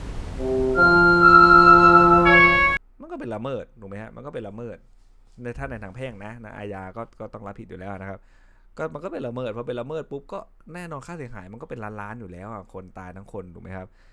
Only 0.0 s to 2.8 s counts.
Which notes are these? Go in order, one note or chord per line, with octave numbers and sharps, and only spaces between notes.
C3
F3 F6
E6
C#5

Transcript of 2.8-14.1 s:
มันก็เป็นละเมิดถูกไหมฮะมันก็เป็นละเมิดในท่าในทางแพ่งนะนะอาญาก็ก็ต้องรับผิดอยู่แล้วนะครับก็มันก็เป็นละเมิดพอเป็นละเมิดปุ๊บก็แน่นอนค่าเสียหายมันก็เป็นล้านล้านอยู่แล้วอะคนตายทั้งคนถูกไหมครับ